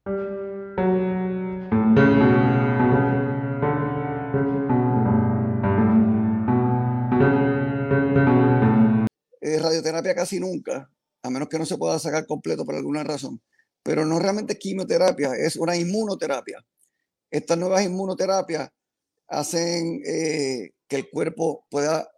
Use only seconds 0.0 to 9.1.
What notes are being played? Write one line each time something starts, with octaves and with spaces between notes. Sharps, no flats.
G3
F#3
A2
C#3
B2
B2
C#3
D3
C#3
B2
A2
G2
G2
A2
B2
B2
C#3
C#3
C#3
B2
A2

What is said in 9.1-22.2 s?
eh, radioterapia casi nunca, a menos que no se pueda sacar completo por alguna razón. Pero no realmente quimioterapia, es una inmunoterapia. Estas nuevas inmunoterapias hacen eh, que el cuerpo pueda